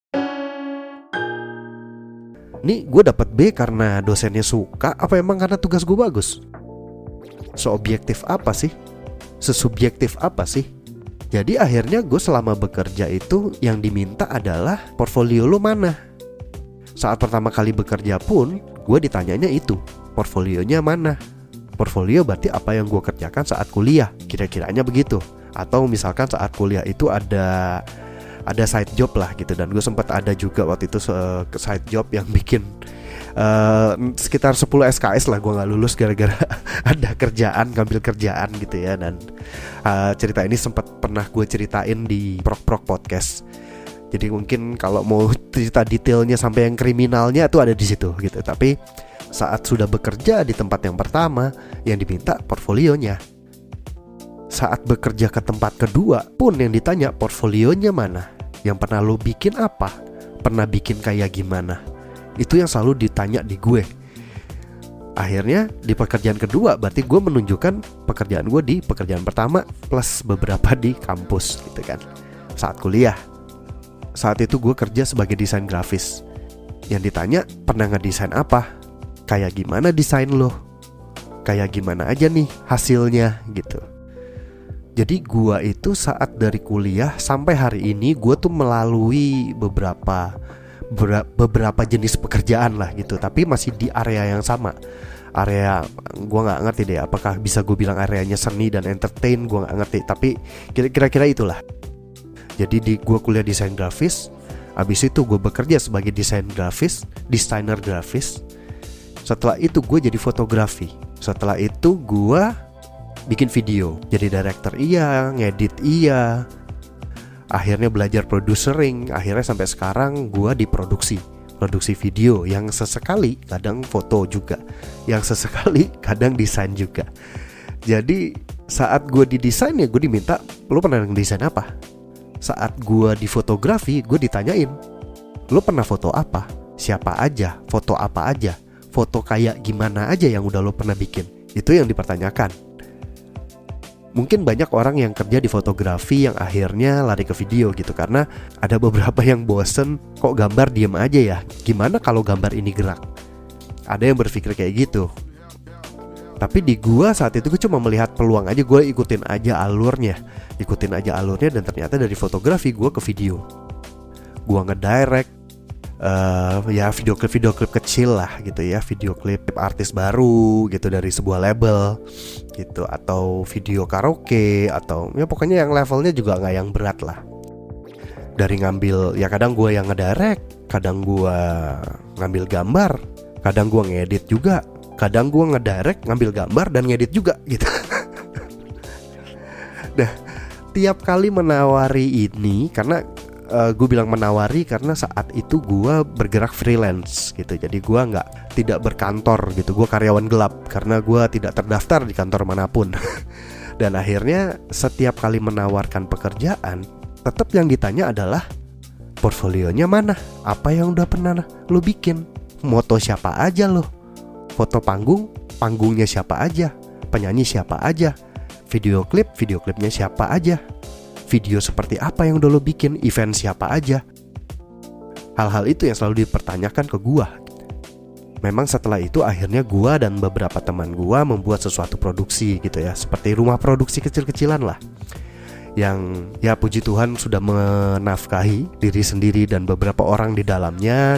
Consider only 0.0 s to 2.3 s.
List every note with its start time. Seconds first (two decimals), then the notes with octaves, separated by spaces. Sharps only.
0.14 C#4 D4 E4 F#4
1.13 A#2 D#4 G#4 G6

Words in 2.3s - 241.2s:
Nih gue dapat B karena dosennya suka apa emang karena tugas gue bagus? Seobjektif apa sih? Sesubjektif apa sih? Jadi akhirnya gue selama bekerja itu yang diminta adalah portfolio lo mana? Saat pertama kali bekerja pun gue ditanyanya itu portfolionya mana? Portfolio berarti apa yang gue kerjakan saat kuliah? Kira-kiranya begitu atau misalkan saat kuliah itu ada ada side job lah gitu. Dan gue sempat ada juga waktu itu ke side job yang bikin uh, sekitar 10 SKS lah gue nggak lulus gara-gara ada kerjaan ngambil kerjaan gitu ya. Dan uh, cerita ini sempat pernah gue ceritain di prok prok podcast. Jadi mungkin kalau mau cerita detailnya sampai yang kriminalnya itu ada di situ gitu. Tapi saat sudah bekerja di tempat yang pertama yang diminta portfolionya saat bekerja ke tempat kedua pun yang ditanya portfolionya mana. Yang pernah lo bikin apa? Pernah bikin kayak gimana? Itu yang selalu ditanya di gue. Akhirnya di pekerjaan kedua berarti gue menunjukkan pekerjaan gue di pekerjaan pertama plus beberapa di kampus gitu kan. Saat kuliah. Saat itu gue kerja sebagai desain grafis. Yang ditanya pernah ngedesain apa? Kayak gimana desain lo? Kayak gimana aja nih hasilnya? Gitu jadi gua itu saat dari kuliah sampai hari ini gua tuh melalui beberapa beberapa jenis pekerjaan lah gitu, tapi masih di area yang sama. Area gua nggak ngerti deh apakah bisa gue bilang areanya seni dan entertain gua nggak ngerti, tapi kira-kira itulah. Jadi di gua kuliah desain grafis, abis itu gue bekerja sebagai desain grafis, desainer grafis. Setelah itu gue jadi fotografi. Setelah itu gue bikin video. Jadi director iya ngedit iya. Akhirnya belajar producering. Akhirnya sampai sekarang gue diproduksi produksi. Video yang sesekali kadang foto juga. Yang sesekali kadang desain juga. Jadi saat gue didesain ya gue diminta lo pernah ngedesain apa? Saat gue di fotografi gue ditanyain lo pernah foto apa? Siapa aja? Foto apa aja? Foto kayak gimana aja yang udah lo pernah bikin? Itu yang dipertanyakan mungkin banyak orang yang kerja di fotografi yang akhirnya lari ke video gitu karena ada beberapa yang bosen kok gambar diem aja ya? Gimana kalau gambar ini gerak? Ada yang berpikir kayak gitu. Tapi di gua saat itu gue cuma melihat peluang aja gue ikutin aja alurnya. Ikutin aja alurnya dan ternyata dari fotografi gue ke video. Gua ngedirect uh, ya video klip video klip kecil lah gitu ya video klip artis baru gitu dari sebuah label gitu atau video karaoke atau ya pokoknya yang levelnya juga nggak yang berat lah. Dari ngambil ya kadang gue yang ngedirect kadang gue ngambil gambar kadang gue ngedit juga kadang gue ngedirect ngambil gambar dan ngedit juga gitu. Nah tiap kali menawari ini karena uh, eh, gue bilang menawari karena saat itu gue bergerak freelance gitu. Jadi gue nggak tidak berkantor gitu. Gue karyawan gelap karena gue tidak terdaftar di kantor mana pun. Dan akhirnya setiap kali menawarkan pekerjaan tetap yang ditanya adalah portfolionya mana? Apa yang udah pernah lo bikin? Moto siapa aja lo foto panggung? Panggungnya siapa aja? Penyanyi siapa aja? Video klip? Video klipnya siapa aja video seperti apa yang udah lo bikin, event siapa aja. Hal-hal itu yang selalu dipertanyakan ke gua. Memang setelah itu akhirnya gua dan beberapa teman gua membuat sesuatu produksi gitu ya, seperti rumah produksi kecil-kecilan lah. Yang ya puji Tuhan sudah menafkahi diri sendiri dan beberapa orang di dalamnya